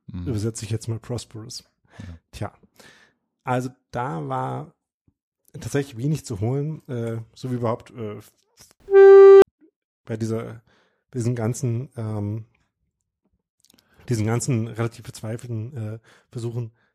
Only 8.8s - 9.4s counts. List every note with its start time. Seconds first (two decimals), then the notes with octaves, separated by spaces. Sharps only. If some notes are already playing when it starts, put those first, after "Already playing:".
8.90 G4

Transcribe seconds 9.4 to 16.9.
bei dieser, bei diesen ganzen, ähm, diesen ganzen relativ verzweifelten äh, Versuchen,